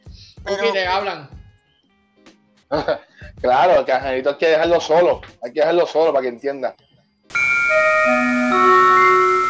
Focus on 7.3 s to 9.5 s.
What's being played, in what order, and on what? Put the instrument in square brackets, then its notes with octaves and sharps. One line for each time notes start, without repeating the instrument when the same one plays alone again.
[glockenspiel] F6 C#7 D7
[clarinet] D#5
B3
[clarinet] F#4 [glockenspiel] E6
[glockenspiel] C7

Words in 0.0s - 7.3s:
Pero, te hablan. Claro, que Angelito hay que dejarlo solo. Hay que dejarlo solo para que entienda.